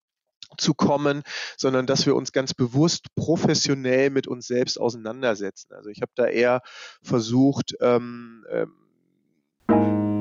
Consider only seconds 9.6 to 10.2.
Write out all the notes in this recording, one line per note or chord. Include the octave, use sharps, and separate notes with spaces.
G#2 A#3 E4 A#4 D#5 G#5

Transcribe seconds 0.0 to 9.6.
zu kommen, sondern dass wir uns ganz bewusst professionell mit uns selbst auseinandersetzen. Also ich habe da eher versucht, ähm, ähm,